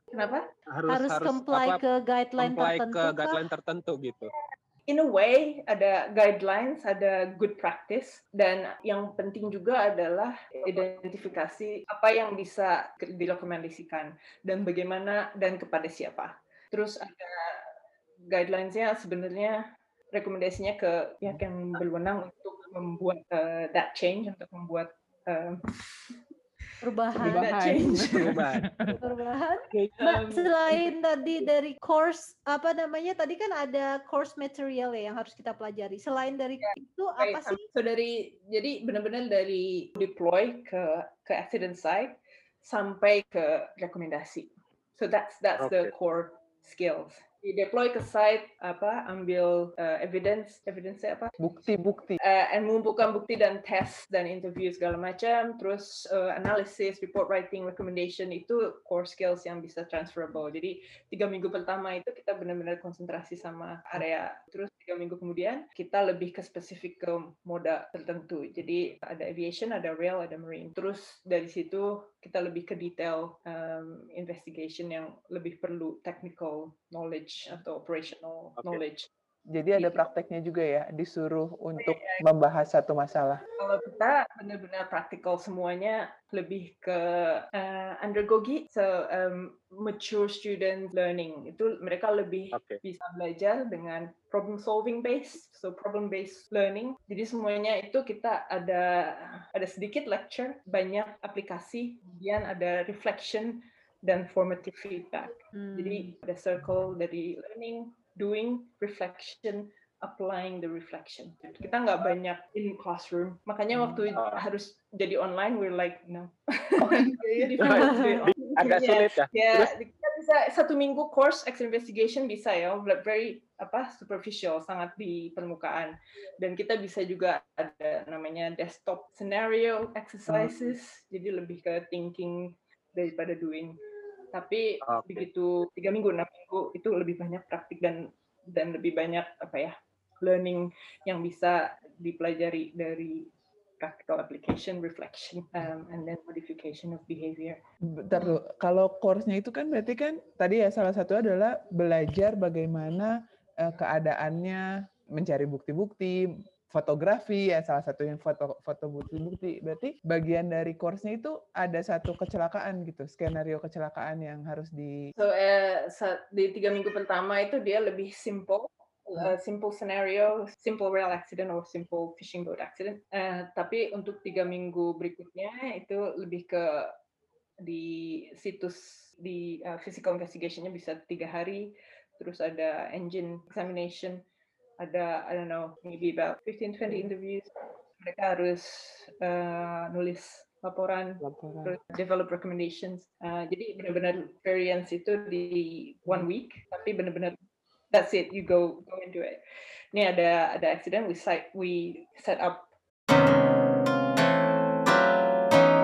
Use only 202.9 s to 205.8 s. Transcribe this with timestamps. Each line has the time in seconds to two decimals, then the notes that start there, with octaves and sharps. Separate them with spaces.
203.08 F#2 C3 D#3 B3 C#4
203.27 G#3
203.86 F4
204.17 E3 A3 C4 C#5
204.86 F#3 E4 F4 G4 B4 D5
205.51 E3 B3 C#4 D#4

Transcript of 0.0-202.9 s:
Kenapa? Harus Harus, comply apa, ke guideline comply tertentu ke kah? guideline tertentu gitu. in a way ada guidelines, ada good practice dan yang penting juga adalah identifikasi apa yang bisa direkomendasikan dan bagaimana dan kepada siapa. Terus ada guidelines-nya sebenarnya rekomendasinya ke pihak yang berwenang untuk membuat uh, that change untuk membuat uh, perubahan. that Perubahan. change. Perubahan. perubahan. Mbak, Um, selain tadi dari course apa namanya tadi kan ada course material ya yang harus kita pelajari. Selain dari itu apa Right, sih? So dari jadi benar-benar dari deploy ke ke accident site sampai ke rekomendasi. So that's that's the Okay. core skills. Di deploy ke site apa ambil uh, evidence evidence apa? Bukti-bukti. uh, and mengumpulkan bukti dan tes dan interview segala macam. Terus uh, analysis report writing recommendation itu core skills yang bisa transferable. Jadi tiga minggu pertama itu kita benar-benar konsentrasi sama area. Terus tiga minggu kemudian kita lebih ke spesifik ke moda tertentu. Jadi ada aviation ada rail ada marine. Terus dari situ kita lebih ke detail um, investigation yang lebih perlu technical knowledge atau operational Oke. knowledge Jadi ada Gitu. prakteknya juga ya, disuruh untuk membahas satu masalah. kalau kita benar-benar praktikal semuanya lebih ke uh, undergogi so um, mature student learning itu mereka lebih Oke. bisa belajar dengan problem solving based so problem based learning jadi semuanya itu kita ada ada sedikit lecture banyak aplikasi kemudian ada reflection dan formative feedback Hmm. jadi ada circle dari learning, doing, reflection, applying the reflection. Kita nggak banyak in classroom. Makanya waktu Ah. harus jadi online, we're like no. Jadi Agak Iya. sulit ya. Ya, kita bisa satu minggu course X investigation bisa ya, very apa superficial, sangat di permukaan. Dan kita bisa juga ada namanya desktop scenario exercises, jadi lebih ke thinking daripada doing. Tapi Oke. begitu tiga minggu, enam minggu itu lebih banyak praktik dan dan lebih banyak apa ya learning yang bisa dipelajari dari practical application, reflection, um, and then modification of behavior. Bentar dulu, kalau course-nya itu kan berarti kan tadi ya salah satu adalah belajar bagaimana eh, keadaannya, mencari bukti-bukti, fotografi ya salah satu yang foto foto bukti-bukti. Berarti bagian dari course-nya itu ada satu kecelakaan gitu, skenario kecelakaan yang harus di So eh, sa- di tiga minggu pertama itu dia lebih simple, uh, simple scenario, simple rail accident or simple fishing boat accident. Eh, tapi untuk tiga minggu berikutnya itu lebih ke di situs di uh, physical investigationnya bisa tiga hari, terus ada engine examination, ada I don't know maybe about 15-20 interviews. Mereka harus uh, nulis laporan laporan. terus develop recommendations. Uh, jadi benar-benar variance itu di one week, tapi benar-benar that's it. You go go into it. Ini ada ada accident, we site we set up